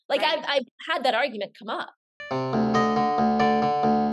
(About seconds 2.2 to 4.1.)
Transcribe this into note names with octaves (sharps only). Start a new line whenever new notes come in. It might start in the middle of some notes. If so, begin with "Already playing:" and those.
Already playing: D5
C3
D2
D3 D#5
D3
D2
D3 D5
D3
D2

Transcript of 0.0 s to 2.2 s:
Like right. I've, I've had that argument come up.